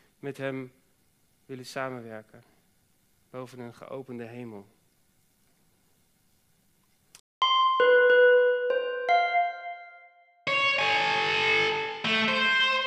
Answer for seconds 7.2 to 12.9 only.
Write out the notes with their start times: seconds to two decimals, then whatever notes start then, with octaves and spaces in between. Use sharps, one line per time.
7.42 C6
7.80 B4
8.10 B4
8.70 C5
9.09 F5
10.47 C#5
10.79 A4 G#5
12.05 A3
12.29 C5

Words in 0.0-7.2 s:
met Hem willen samenwerken. Boven een geopende hemel.